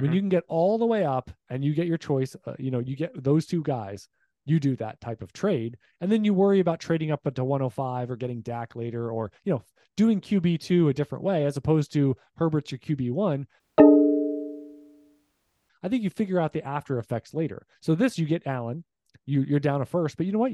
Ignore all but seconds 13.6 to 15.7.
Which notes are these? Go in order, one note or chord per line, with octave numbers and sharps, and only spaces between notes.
D4 G#4 A4 D#5